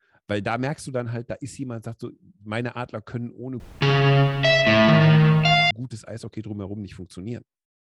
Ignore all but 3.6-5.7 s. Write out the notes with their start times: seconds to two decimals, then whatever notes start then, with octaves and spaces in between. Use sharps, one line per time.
3.82 C#3
4.44 E5
4.67 A2
4.88 D#3
5.45 F5